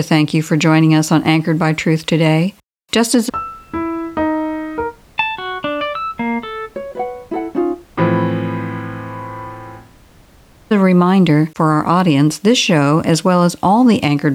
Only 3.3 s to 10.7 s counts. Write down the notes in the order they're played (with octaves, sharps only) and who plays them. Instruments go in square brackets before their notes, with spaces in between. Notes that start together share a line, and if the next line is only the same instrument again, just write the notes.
[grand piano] E6
E4
D#4
A#4
[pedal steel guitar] A5
F#4
D4
D5
E6
A#3
A4
[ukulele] C#5
B4 C#5 F#5
E4 A4 F#5
C#4 D#4 F4
[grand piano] A2 E3 F3 C4